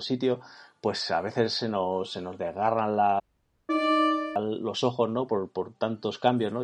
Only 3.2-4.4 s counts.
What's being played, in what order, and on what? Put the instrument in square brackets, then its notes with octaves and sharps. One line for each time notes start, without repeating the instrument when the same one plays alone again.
[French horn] D#4 [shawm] D5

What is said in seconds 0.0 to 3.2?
sitio, pues a veces se nos, se nos desgarran